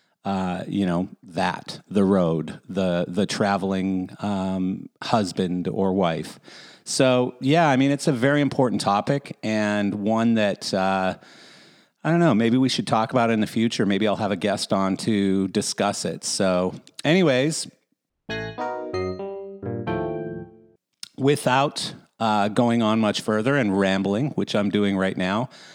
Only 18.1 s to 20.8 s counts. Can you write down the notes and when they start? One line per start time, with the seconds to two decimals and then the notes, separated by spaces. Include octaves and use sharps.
18.29 A1 A3 G#5 F#6 A#6 C7
18.58 B3 D#4 F#4 A#4
18.93 F#2 F#3 D#5 C7
19.19 G3
19.63 G2 A#2
19.87 D#2 A2 F3 A3 G5